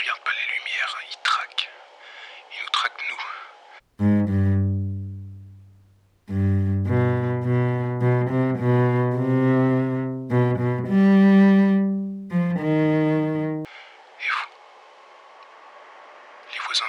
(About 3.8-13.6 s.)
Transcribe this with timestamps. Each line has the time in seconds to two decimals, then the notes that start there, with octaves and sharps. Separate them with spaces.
4.00 G#2
4.29 G2
6.30 G2
6.87 B2
7.44 B2
8.01 B2
8.30 C3
8.58 B2
9.16 C3
10.31 B2
10.58 B2
10.88 G3
12.31 F3
12.59 D#3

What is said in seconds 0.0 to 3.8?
regardent pas les lumières, ils traquent. Ils nous traquent nous.